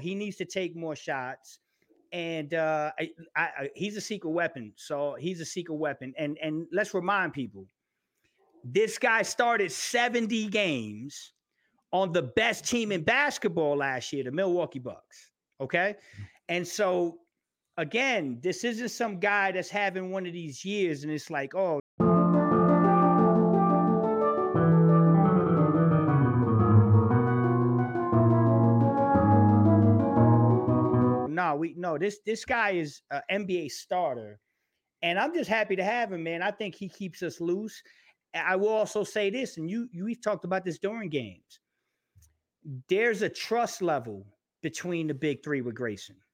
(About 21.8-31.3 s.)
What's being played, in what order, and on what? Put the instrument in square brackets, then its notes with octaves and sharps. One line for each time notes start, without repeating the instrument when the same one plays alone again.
[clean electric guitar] F3 [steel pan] A3
[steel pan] D4
D4
[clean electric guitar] F3 [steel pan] A3
[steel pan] D4
G4
D4
A3
A3
G4
D4
A3
A4
D5
F#4
[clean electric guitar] E3 [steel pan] D5
[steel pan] A4
D5
D4
[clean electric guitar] G3
[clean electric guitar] F#3 [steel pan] A4
[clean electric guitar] F3 [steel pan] F#4
[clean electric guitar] E3
[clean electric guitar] D#3 [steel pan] D4
[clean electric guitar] E3 [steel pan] D5
[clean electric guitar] D#3 [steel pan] D5
[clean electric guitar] C#3 [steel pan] F#5
[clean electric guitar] B2 [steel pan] F4
[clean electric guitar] B2
[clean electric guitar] A2 [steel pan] A#4
[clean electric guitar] G#2 [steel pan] F4
[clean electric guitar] A2
[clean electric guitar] G#2 [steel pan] A#4
[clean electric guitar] A2 [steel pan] A#4
[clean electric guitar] B2 [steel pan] F#5
[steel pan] F#5
F4
F4
F#5
F4
[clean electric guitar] A#2 [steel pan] E4
[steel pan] E4
C#4
A#3
C#4
C#4
[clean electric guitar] G#2 [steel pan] C#4
[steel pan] A#3
A#3
E4
A#3
C#4
[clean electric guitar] A#2 [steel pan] D#4
[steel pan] B3
F#4
[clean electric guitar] B2 [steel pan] D#4
[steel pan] F#4
[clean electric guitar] B2
[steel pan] B3